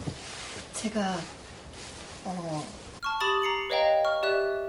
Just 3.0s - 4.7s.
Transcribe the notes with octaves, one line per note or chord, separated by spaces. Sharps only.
A5 C#6 F6
G4 B5 D6 D#6 A6 F#7
A#5 C7 C#7 F#7
B4 C#5 D#5 F5 G5 A#5
C#6 F6
G4 D5 E5 F#6